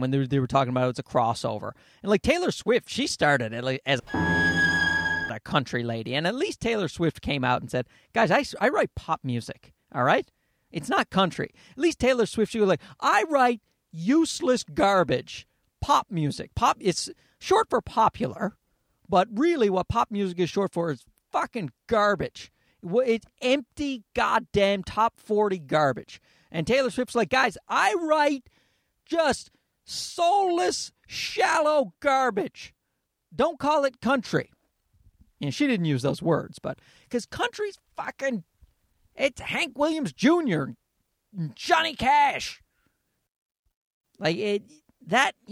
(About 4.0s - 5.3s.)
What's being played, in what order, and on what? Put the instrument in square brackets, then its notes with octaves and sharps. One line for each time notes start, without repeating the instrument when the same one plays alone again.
[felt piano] A1 F2 G#2 [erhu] G#6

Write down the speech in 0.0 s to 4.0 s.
when they were, they were talking about it was a crossover. And like Taylor Swift, she started as